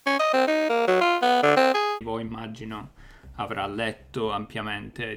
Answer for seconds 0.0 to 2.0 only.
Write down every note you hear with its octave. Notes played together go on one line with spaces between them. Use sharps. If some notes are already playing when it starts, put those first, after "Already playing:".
C#4
D#5
C4
D#4
A#3
F#3
F4
B3
D3
C4
G#4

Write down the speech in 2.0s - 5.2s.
voi immagino avrà letto ampiamente